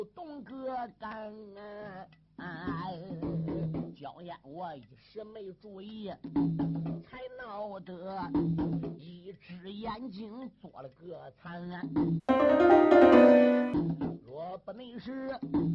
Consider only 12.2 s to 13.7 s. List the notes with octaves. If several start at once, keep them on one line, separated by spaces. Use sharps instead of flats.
C4
D4
D#4
F4
D#4 G4
D4 F4
C4 D#4
B3 D4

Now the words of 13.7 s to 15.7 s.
若不那时